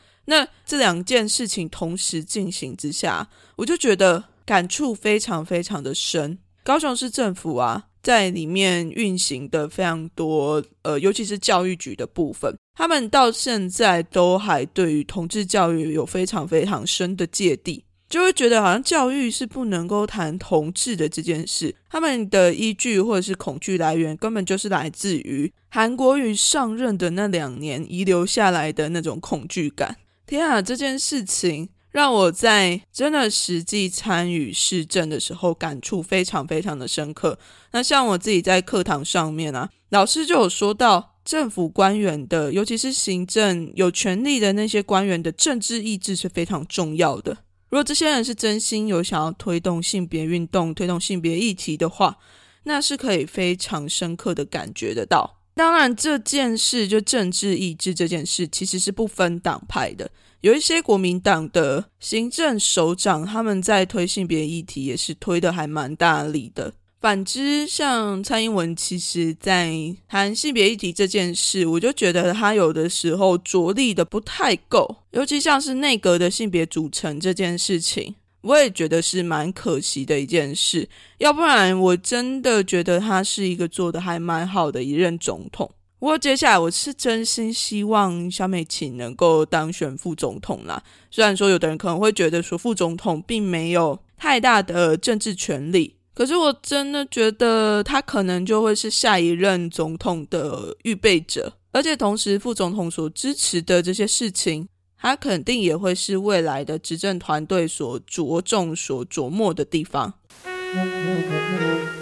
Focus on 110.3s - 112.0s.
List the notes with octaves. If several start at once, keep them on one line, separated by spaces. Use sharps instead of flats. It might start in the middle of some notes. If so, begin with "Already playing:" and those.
F#4
F#3
E3
F#3
E3
D#3 G#4
F#3
E3 A#4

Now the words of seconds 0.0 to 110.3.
那这两件事情同时进行之下，我就觉得感触非常非常的深。高雄市政府啊，在里面运行的非常多，呃，尤其是教育局的部分，他们到现在都还对于同志教育有非常非常深的芥蒂，就会觉得好像教育是不能够谈同志的这件事。他们的依据或者是恐惧来源，根本就是来自于韩国瑜上任的那两年遗留下来的那种恐惧感。天啊！这件事情让我在真的实际参与市政的时候，感触非常非常的深刻。那像我自己在课堂上面啊，老师就有说到，政府官员的，尤其是行政有权力的那些官员的政治意志是非常重要的。如果这些人是真心有想要推动性别运动、推动性别议题的话，那是可以非常深刻的感觉得到。当然，这件事就政治意志这件事，其实是不分党派的。有一些国民党的行政首长，他们在推性别议题，也是推的还蛮大力的。反之，像蔡英文，其实在谈性别议题这件事，我就觉得他有的时候着力的不太够，尤其像是内阁的性别组成这件事情。我也觉得是蛮可惜的一件事，要不然我真的觉得他是一个做的还蛮好的一任总统。不过接下来我是真心希望小美琴能够当选副总统啦。虽然说有的人可能会觉得说副总统并没有太大的政治权利，可是我真的觉得他可能就会是下一任总统的预备者，而且同时副总统所支持的这些事情。他肯定也会是未来的执政团队所着重、所琢磨的地方。